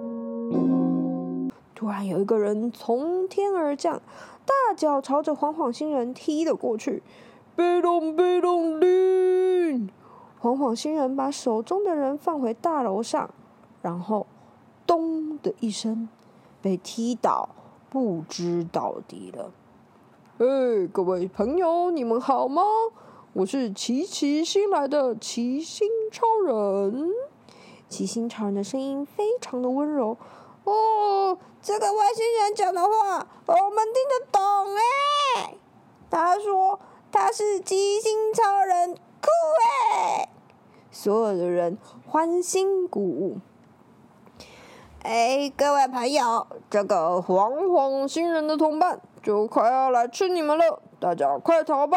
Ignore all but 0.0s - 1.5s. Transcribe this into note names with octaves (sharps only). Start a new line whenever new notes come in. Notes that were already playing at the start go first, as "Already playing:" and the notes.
Already playing: A#3 A#4 C#5
F3 C4 D#4 F#4 C5